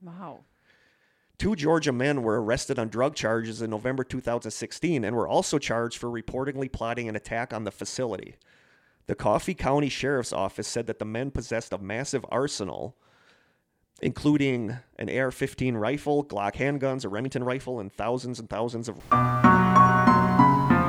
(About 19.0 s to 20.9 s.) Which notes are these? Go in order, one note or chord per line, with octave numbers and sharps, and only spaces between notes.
B2 D6
F#3 C#6
B2 C#6
F#3 C6
C#3 B5
F3